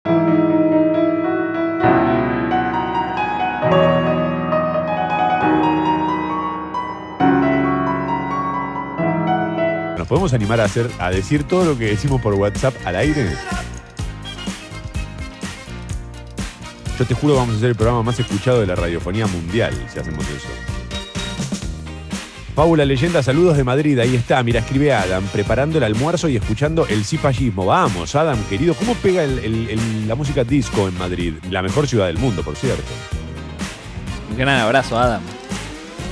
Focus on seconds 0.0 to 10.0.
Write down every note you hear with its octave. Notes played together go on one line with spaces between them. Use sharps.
G#2 E3 E4
D#4
D#4
D#4
E4
F#4
E4
F#4
C#2 B2 F#3 E4
E4
F#5
A#5
A#5
G#5
F#5
E2 B2 F#3 D#5
C#5
D#5
D#5
D#5
D#5
G#5
F#5
G#5
F#5
F#5
D#2 D#3 F#3 G#5
A#5
A#5
B5
C#6
B5
C#2 C#3 F#3 F#5
E5
C#6
B5
A#5
C#6
B5
B5
G#2 E3 E5
F#5
E5